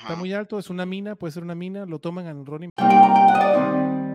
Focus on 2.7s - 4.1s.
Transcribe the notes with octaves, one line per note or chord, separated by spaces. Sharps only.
C3 G3 A#3 D#4 G5
G5
A#5
G5
F#5
D#5
D5
D#3 G3 C4 D#4